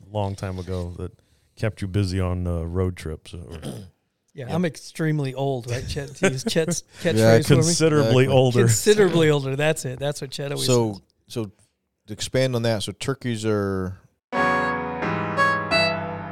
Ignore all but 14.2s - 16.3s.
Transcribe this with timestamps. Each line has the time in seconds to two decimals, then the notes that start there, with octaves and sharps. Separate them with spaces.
14.33 E2 C#3 F#3 B3 C#5
15.02 G#2 E3 G3
15.37 C#5
15.70 G1 G2 E3 E5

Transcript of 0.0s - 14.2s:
a long time ago that kept you busy on uh, road trips. Or Yeah, I'm extremely old, right? Chet, to use Chet's catchphrase Yeah, for me. considerably Exactly. older. Considerably older. That's it. That's what Chet always So says. so to expand on that, so turkeys are